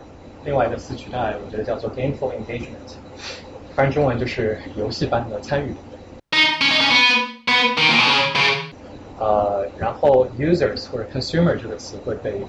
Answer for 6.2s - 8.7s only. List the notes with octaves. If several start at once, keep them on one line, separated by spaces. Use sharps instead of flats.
D#4
C#4
D#4
C#4
B3
B3
D#3
A#2
B2
C#3
C#3